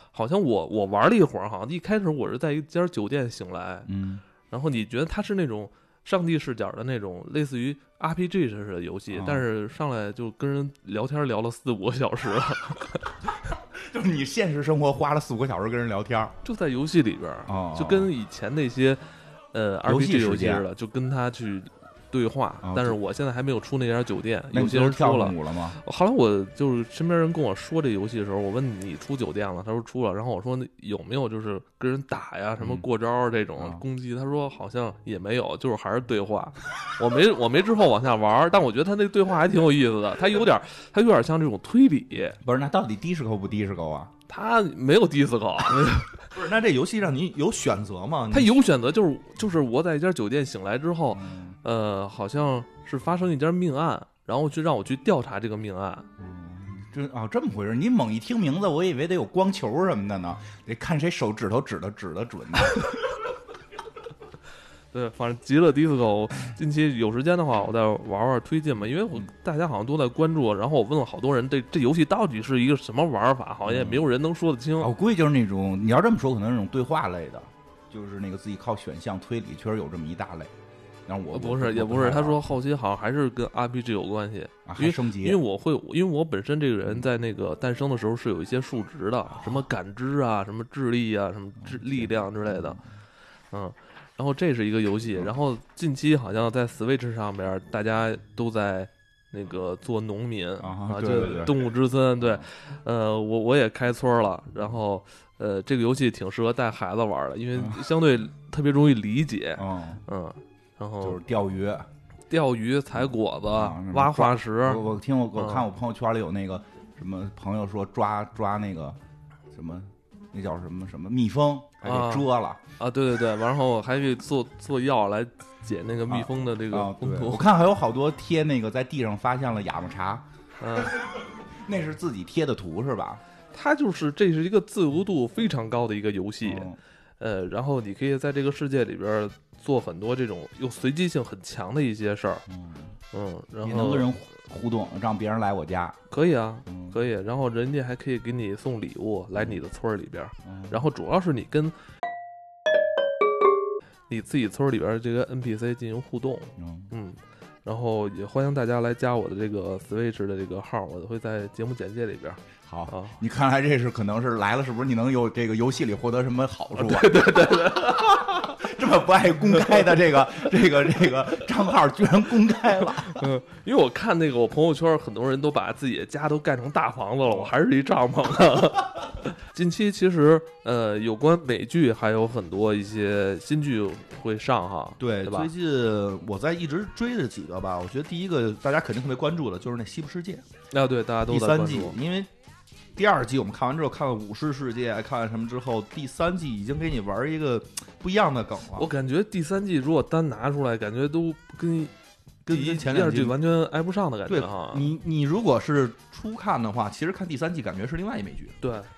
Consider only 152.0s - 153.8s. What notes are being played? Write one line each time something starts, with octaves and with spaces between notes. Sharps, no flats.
F5
D#5
D5
C#5
G#4
G#4
G4